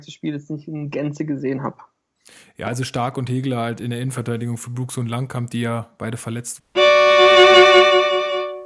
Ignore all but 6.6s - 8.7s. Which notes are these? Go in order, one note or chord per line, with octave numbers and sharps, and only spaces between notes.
F#4 D5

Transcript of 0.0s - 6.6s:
ich das Spiel jetzt nicht in Gänze gesehen habe. Ja, also Stark und Hegler halt in der Innenverteidigung für Brooks und Langkamp, die ja beide verletzt